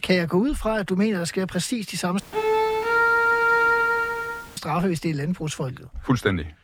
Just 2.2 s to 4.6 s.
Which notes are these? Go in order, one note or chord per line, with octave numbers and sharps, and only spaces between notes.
A4
A#4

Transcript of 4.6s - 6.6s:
straffe, hvis det er landbrugsfolket? Fuldstændig.